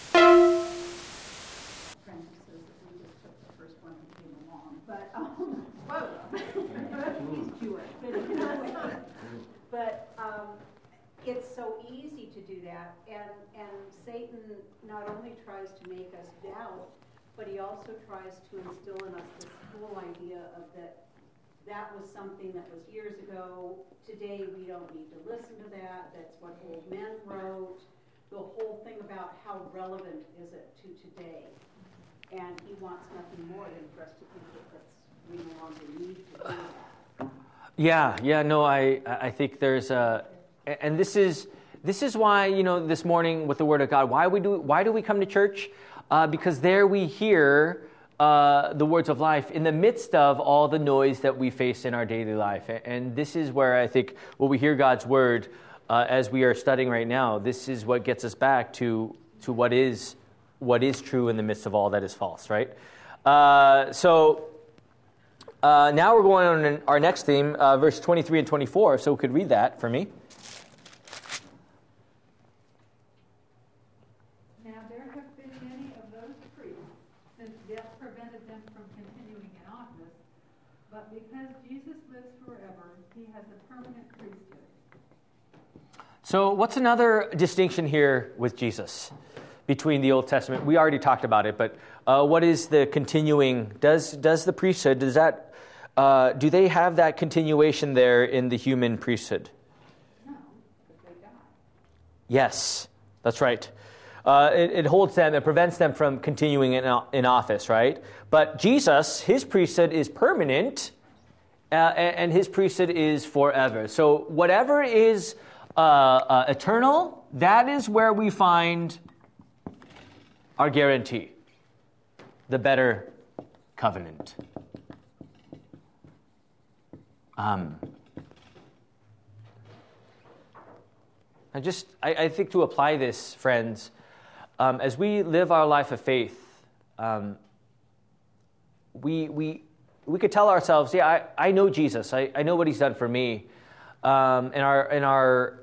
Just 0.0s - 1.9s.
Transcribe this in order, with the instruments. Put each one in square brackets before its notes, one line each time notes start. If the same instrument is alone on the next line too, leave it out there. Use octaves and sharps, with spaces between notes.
[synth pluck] F4 E5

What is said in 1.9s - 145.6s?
apprentices that we just took the first one that came along, but, um, whoa, he's Jewish, but. But, um, it's so easy to do that, and, and Satan not only tries to make us doubt, but he also tries to instill in us this whole idea of that that was something that was years ago. Today we don't need to listen to that. That's what old men wrote. The whole thing about how relevant is it to today. And he wants nothing more than for us to think that that's, we no longer need to do that. Yeah, yeah, no, I, I think there's a, and this is, this is why, you know, this morning with the Word of God, why, we do, why do we come to church? Uh, because there we hear uh, the words of life in the midst of all the noise that we face in our daily life. And this is where I think when we hear God's Word, uh, as we are studying right now, this is what gets us back to, to what, is, what is true in the midst of all that is false, right? Uh, so, uh, now we're going on our next theme, uh, verse 23 and 24. So, we could read that for me. Now there have been many of those priests, since death prevented them from continuing in office, but because Jesus lives forever, he has a permanent priesthood. So, what's another distinction here with Jesus between the Old Testament? We already talked about it, but uh, what is the continuing? Does does the priesthood does that uh, do they have that continuation there in the human priesthood? No, because they died. Yes, that's right. Uh, it, it holds them, it prevents them from continuing in, in office, right? But Jesus, his priesthood is permanent, uh, and, and his priesthood is forever. So whatever is uh, uh, eternal, that is where we find our guarantee, the better covenant. Um, I just, I, I, think to apply this, friends, um, as we live our life of faith, um, we, we, we could tell ourselves, yeah, I, I know Jesus. I, I know what he's done for me. Um, and our, and our